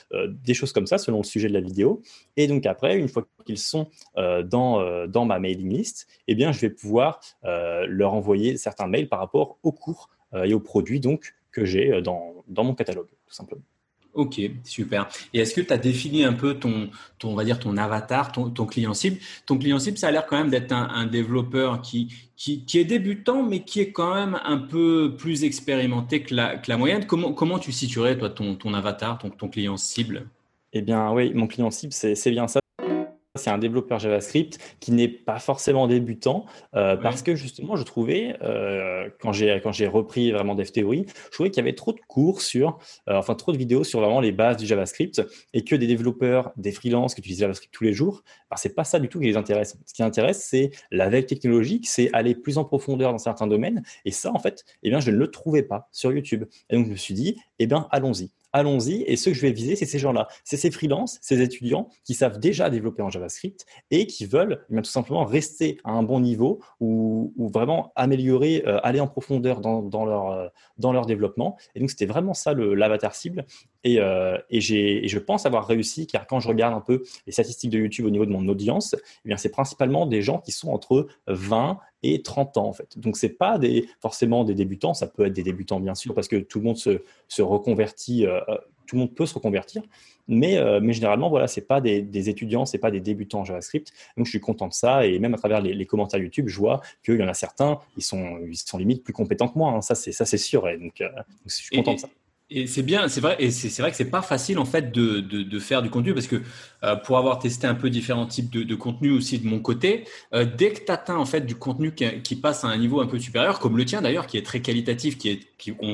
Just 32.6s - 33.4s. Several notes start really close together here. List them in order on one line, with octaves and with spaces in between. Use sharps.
B3 F#4 F3 D#4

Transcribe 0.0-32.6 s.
des choses comme ça selon le sujet de la vidéo. Et donc après, une fois qu'ils sont dans, dans ma mailing list, eh bien, je vais pouvoir leur envoyer certains mails par rapport au cours et aux produits donc que j'ai dans, dans mon catalogue, tout simplement. Ok, super. Et est-ce que tu as défini un peu ton, on va dire ton avatar, ton, client cible? Ton client cible, ça a l'air quand même d'être un, un, développeur qui, qui, qui, est débutant, mais qui est quand même un peu plus expérimenté que la, que la moyenne. Comment, comment tu situerais toi ton, ton avatar, ton, ton client cible? Eh bien, oui, mon client cible, c'est bien ça.